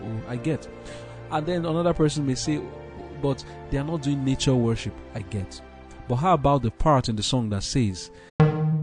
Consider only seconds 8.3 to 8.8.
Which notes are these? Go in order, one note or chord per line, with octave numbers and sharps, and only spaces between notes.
D#3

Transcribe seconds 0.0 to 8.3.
Oh, I get. And then another person may say, but they are not doing nature worship. I get. But how about the part in the song that says,